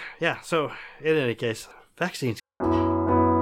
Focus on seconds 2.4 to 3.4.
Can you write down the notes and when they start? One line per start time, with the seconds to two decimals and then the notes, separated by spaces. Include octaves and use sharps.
2.60 F#2 F#3 B3 E4
3.07 F#2 F#3 B3 E4